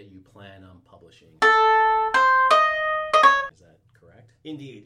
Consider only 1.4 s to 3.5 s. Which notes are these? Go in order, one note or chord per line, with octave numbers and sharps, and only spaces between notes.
A4
C5
D#5
D#5
C#5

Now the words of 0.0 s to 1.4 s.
you plan on publishing.